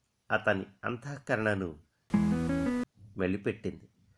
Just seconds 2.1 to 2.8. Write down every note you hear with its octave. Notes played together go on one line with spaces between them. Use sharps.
E2 C#3 E3 G#3
B3
C#4
B3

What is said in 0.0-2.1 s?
అతని అంతఃకరణను